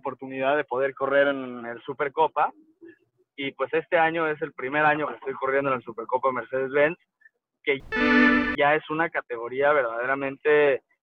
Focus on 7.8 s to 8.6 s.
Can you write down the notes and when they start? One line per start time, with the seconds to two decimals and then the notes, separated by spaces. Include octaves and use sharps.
7.92 A4
7.96 B3
8.00 D4